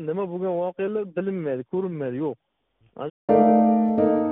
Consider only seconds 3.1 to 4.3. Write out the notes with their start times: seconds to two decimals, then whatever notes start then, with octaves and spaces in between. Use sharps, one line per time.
3.29 A3 D#4 A#4 D5 F5
3.98 A#3 D#4 A4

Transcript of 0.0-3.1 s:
nima bo'lgan voqealar bilinmaydi ko'rinmaydi. Yo'q. Mana